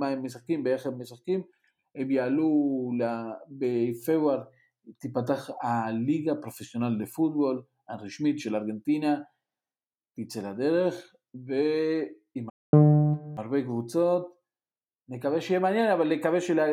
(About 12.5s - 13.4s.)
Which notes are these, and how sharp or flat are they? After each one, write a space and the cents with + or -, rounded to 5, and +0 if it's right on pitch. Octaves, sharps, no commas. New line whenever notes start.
D3 +35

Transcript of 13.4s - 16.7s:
הרבה קבוצות, נקווה שיהיה מעניין, אבל נקווה של...